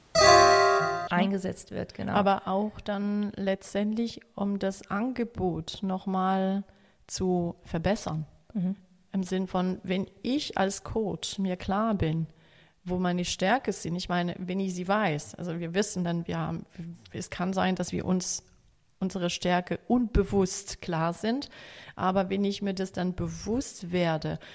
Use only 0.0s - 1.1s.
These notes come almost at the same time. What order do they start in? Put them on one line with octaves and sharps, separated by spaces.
E5 D#5 G4 C#5 F4